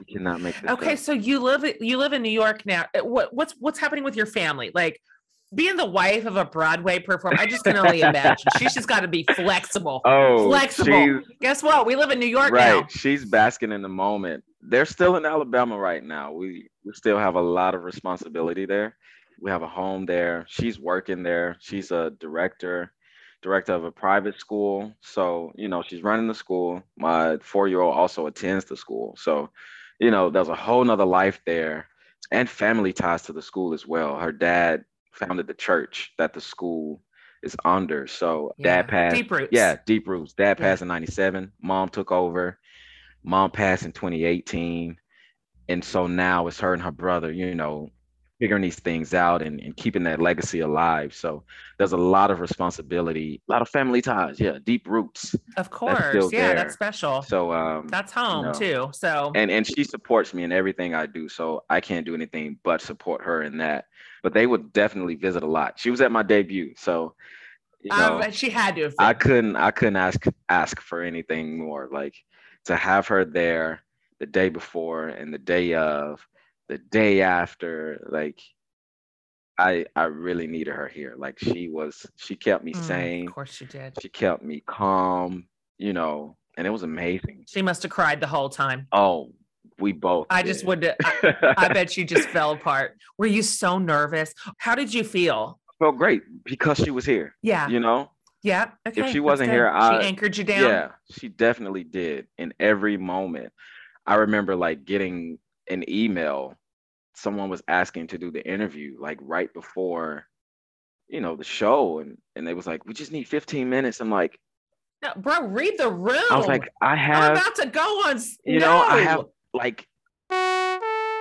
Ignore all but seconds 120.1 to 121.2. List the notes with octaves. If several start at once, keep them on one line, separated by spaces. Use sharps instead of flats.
F#4
A4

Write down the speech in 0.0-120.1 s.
You cannot make this Okay, up. so you live you live in New York now. Uh, What what's what's happening with your family? Like being the wife of a Broadway performer, I just can only imagine. She's just got to be flexible. Oh, Flexible. Guess what? We live in New York right. now. She's basking in the moment. They're still in Alabama right now. We we still have a lot of responsibility there. We have a home there. She's working there. She's a director, director of a private school. So, you know, she's running the school. My four-year-old also attends the school. So, you know, there's a whole nother life there and family ties to the school as well. Her dad founded the church that the school is under. So Yeah. dad passed. Deep roots. Yeah, deep roots. Dad Yeah. passed in 97. Mom took over. Mom passed in 2018. And so now it's her and her brother, you know, figuring these things out and, and keeping that legacy alive. So there's a lot of responsibility, a lot of family ties. Yeah, deep roots. Of course. still Yeah, there. that's special. So um That's home no. too. So and and she supports me in everything I do. So I can't do anything but support her in that. But they would definitely visit a lot. She was at my debut. So you know, um, she had to I couldn't I couldn't ask ask for anything more. Like to have her there, the day before and the day of, the day after. Like I I really needed her here. Like she was she kept me Mm, sane. Of course she did. She kept me calm, you know, and it was amazing. She must have cried the whole time. Oh, we both. I just did. would. I, I bet you just fell apart. Were you so nervous? How did you feel? felt great because she was here. Yeah. You know, Yeah. Okay. she wasn't here, I- she anchored you down. Yeah, she definitely did in every moment. I remember like getting an email. Someone was asking to do the interview like right before, you know, the show, and and they was like, "We just need 15 minutes." I'm like, No, bro, read the room. I was like, I I'm have, about to go on. you know, I have like